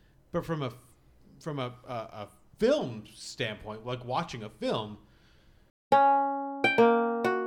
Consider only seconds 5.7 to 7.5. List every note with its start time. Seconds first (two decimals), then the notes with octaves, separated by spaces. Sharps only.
5.92 C#4
6.64 G5
6.78 A#3
7.24 F#4